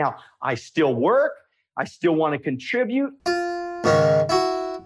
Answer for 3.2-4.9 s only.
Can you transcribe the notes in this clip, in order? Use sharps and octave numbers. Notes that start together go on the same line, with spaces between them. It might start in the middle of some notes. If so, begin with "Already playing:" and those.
F4
C#2 G#2 D#3 C#4
E4 F#4